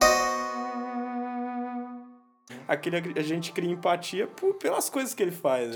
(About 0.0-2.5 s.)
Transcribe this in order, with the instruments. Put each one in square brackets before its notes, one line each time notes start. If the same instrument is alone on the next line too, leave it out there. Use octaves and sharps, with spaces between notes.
[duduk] B3 [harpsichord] F#4 C5 D#5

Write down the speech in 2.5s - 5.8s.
Aquele, a gente cria empatia por, pelas coisas que ele faz.